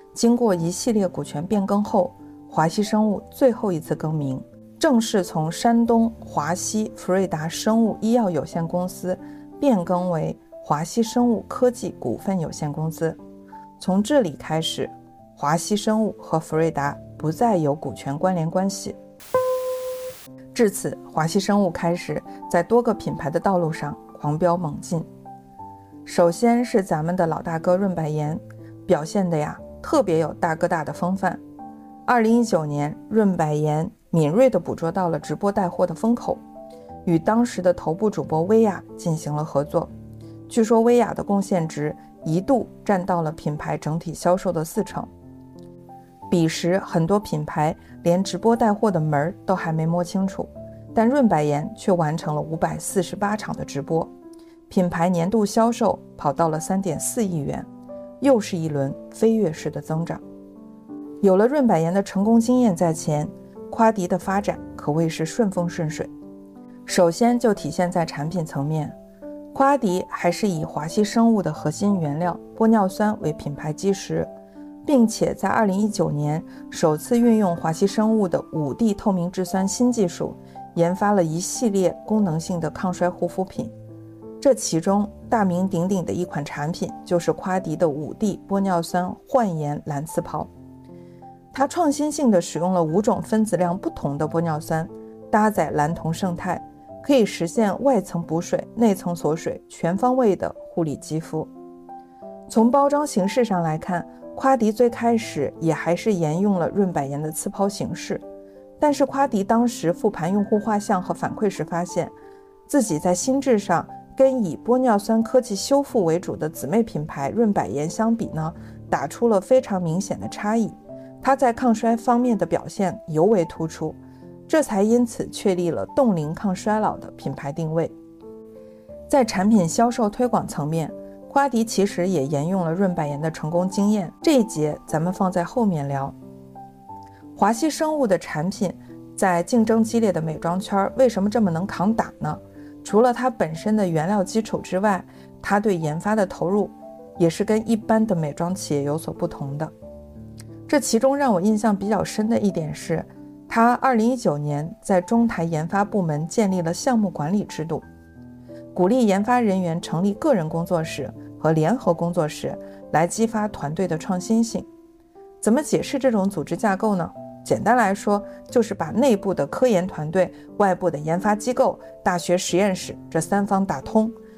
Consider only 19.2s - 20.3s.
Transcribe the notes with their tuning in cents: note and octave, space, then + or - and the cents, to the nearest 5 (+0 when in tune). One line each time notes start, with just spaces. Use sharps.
C5 -40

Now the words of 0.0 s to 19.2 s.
经过一系列股权变更后，华西生物最后一次更名，正式从山东华西福瑞达生物医药有限公司变更为华西生物科技股份有限公司。从这里开始，华西生物和福瑞达不再有股权关联关系。